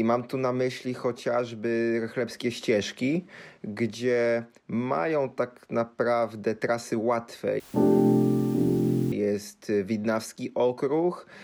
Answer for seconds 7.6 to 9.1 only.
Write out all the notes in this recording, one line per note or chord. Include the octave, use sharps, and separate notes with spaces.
C3 F3 A3 D4 G4
C3 F3 A3 D4 G4